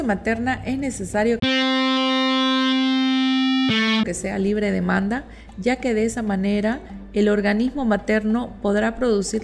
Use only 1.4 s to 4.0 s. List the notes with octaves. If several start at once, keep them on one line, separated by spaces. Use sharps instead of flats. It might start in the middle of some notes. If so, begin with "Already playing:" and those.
C4
A3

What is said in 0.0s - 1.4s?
materna es necesario